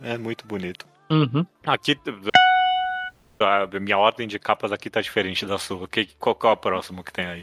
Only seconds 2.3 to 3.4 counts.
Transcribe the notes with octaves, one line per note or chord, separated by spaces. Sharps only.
F#5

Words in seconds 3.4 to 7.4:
a minha ordem de capas aqui tá diferente da sua. Que, qual, qual é o próximo que tem aí?